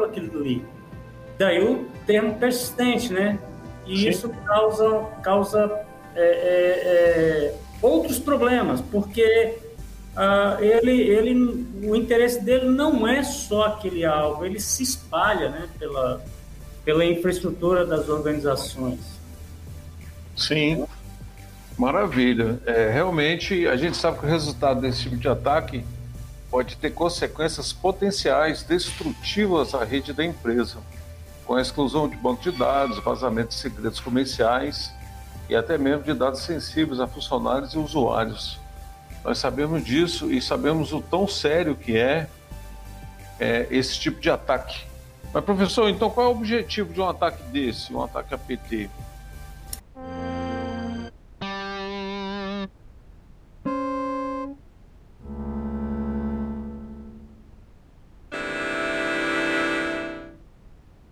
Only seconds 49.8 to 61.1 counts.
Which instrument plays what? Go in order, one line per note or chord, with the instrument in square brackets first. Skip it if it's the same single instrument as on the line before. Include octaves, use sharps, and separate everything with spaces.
[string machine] F2 A#3 G6 [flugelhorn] C4
[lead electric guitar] G3
[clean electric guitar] C#4 [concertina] C5
[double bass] C#2 A3
[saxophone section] D#2 C3 E3 A3 D4 E4